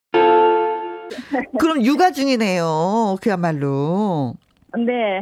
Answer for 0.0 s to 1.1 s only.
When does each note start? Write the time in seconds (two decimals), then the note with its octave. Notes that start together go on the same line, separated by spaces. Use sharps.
0.14 F4 A4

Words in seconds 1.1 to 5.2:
네. 그럼 육아 중이네요. 그야말로. 네.